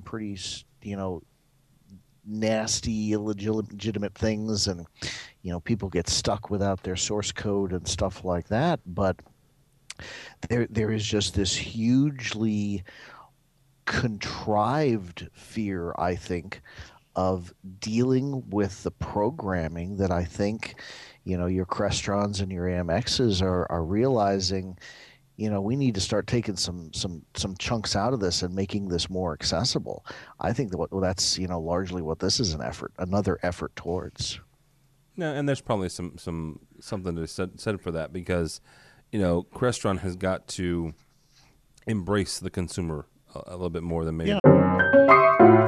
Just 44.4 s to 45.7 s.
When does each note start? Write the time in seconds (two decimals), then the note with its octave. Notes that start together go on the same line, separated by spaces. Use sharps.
44.44 F#2 D#3 C4
44.79 G6
44.93 C#4
45.08 E5 C6 C#6 D#6 C7 C#7
45.39 A2 F4 F#4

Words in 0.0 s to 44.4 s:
pretty, you know, nasty illegitimate things and you know people get stuck without their source code and stuff like that. But there there is just this hugely contrived fear, I think, of dealing with the programming that I think, you know, your Crestrons and your AMXs are, are realizing, you know, we need to start taking some some some chunks out of this and making this more accessible. I think that what, well, that's you know largely what this is an effort, another effort towards. No, and there's probably some some something to said said for that because you know, Crestron has got to embrace the consumer a, a little bit more than maybe yeah.